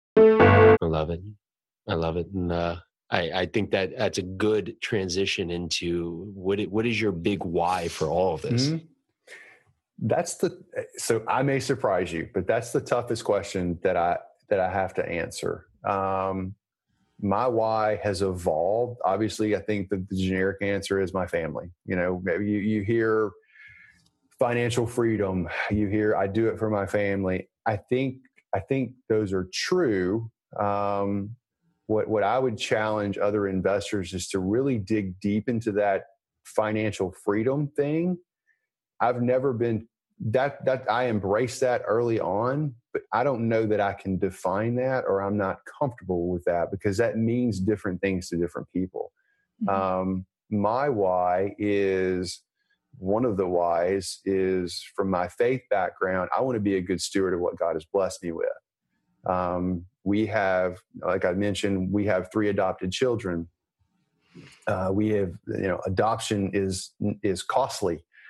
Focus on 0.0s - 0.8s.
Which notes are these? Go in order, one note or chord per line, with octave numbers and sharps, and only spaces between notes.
A3
G1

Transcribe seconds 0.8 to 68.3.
I love it I love it, and uh, I, I think that that's a good transition into what it, what is your big why for all of this. Mm-hmm. That's the so I may surprise you, but that's the toughest question that I that I have to answer. Um, my why has evolved. Obviously, I think the, the generic answer is my family. You know, maybe you, you hear financial freedom, you hear I do it for my family. I think I think those are true. Um, what what I would challenge other investors is to really dig deep into that financial freedom thing. I've never been that that I embrace that early on, but I don't know that I can define that or I'm not comfortable with that because that means different things to different people. Mm-hmm. Um, my why is one of the whys is from my faith background. I want to be a good steward of what God has blessed me with. Um, we have, like I mentioned, we have three adopted children. Uh, we have, you know, adoption is is costly.